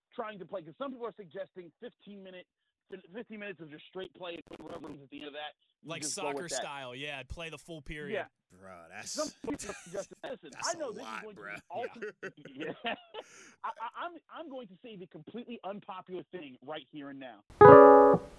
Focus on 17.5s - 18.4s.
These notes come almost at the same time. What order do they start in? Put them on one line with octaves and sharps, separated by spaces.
G#4 B4 C#4 D5